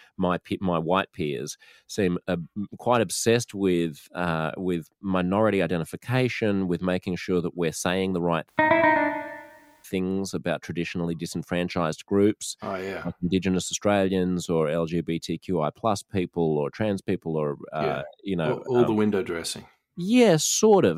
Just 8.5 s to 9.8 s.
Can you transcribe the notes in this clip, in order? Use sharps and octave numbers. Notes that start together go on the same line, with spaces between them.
D#4
E4
D#4
D4